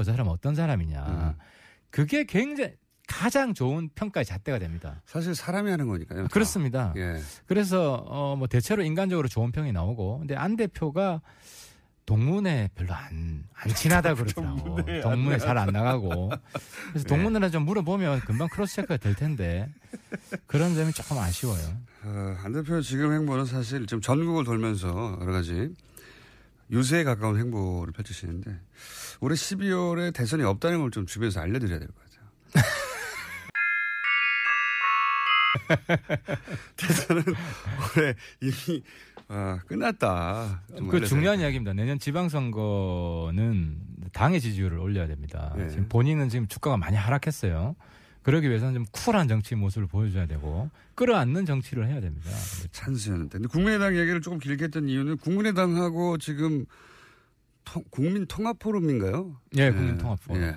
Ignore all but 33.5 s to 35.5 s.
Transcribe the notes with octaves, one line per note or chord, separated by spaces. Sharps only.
F6 G#6 A6 C7 D#7
D6 F#6 A#6 B6 C#7 F7
C#7 D#7
D6 G#6 B6 E7
C#6 E6 F#6 A#6
D#6 E6 C7 D#7 E7 F#7